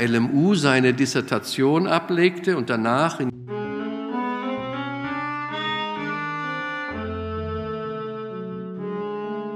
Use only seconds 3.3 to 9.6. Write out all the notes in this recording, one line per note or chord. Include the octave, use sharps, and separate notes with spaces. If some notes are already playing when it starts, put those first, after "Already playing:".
Already playing: B2
G#3
C#4
A3
G#3 B3
C4
B2
C#4
C3 D4
G#3 D#4
D#3 D4
C4
F2 A3
D#3
C3
F#3
D3 G#3
A3